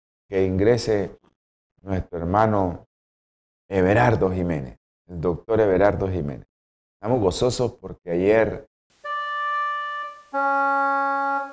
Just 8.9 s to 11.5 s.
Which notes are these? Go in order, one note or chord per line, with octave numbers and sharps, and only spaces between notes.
D5
C#4